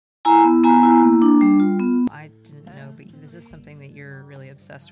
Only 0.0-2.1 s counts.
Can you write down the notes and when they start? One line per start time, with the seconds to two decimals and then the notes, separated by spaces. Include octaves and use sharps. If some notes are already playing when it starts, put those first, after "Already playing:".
0.25 E4 G#5 A#5
0.45 B3
0.64 B3 G#5 A#5
0.83 E4
1.02 A#3
1.22 D4
1.41 G3
1.60 F4
1.80 B3